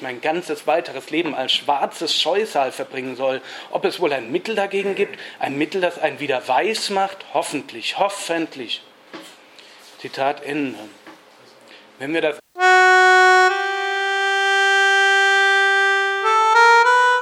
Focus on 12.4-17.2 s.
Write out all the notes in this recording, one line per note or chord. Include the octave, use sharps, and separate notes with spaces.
F#4
G4
A4
A#4
B4